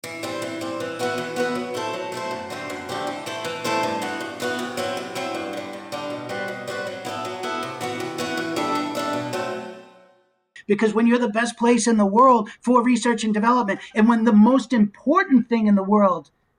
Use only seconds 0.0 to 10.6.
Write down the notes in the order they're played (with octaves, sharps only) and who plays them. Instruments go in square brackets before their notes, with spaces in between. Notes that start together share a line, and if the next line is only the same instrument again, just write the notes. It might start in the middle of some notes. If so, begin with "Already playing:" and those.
[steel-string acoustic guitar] E3
G3 C4
E3
G3 C4
E3
B3 F#4 B4 E5
E3
B3 F#4 B4 E5
F#3
A3 E4 A4 C5
F#3
A3 E4 A4 C5
F#2
D3 A3 C4 G4
F#2
D3 A3 C4 G4
E3
A3 E4 A4 C5
E3
A3 E4 A4 C5
G2
E3 B3 F#4
G2
E3 B3 F#4
C3
F#3 C4 E4
C3
F#3 C4 E4
G2
D3 G3
G2
D3 G3
B2
G3 C4 F#4 B4
B2
G3 C4 F#4 B4
F#3
B3 E4 A4 E5
F#3
B3 E4 A4 E5
C3
E3 B3 F#4
C3
E3 B3 F#4
E3
G3 D4 A4 E5
E3
G3 D4 A4 E5
B2
F#3 A3 C4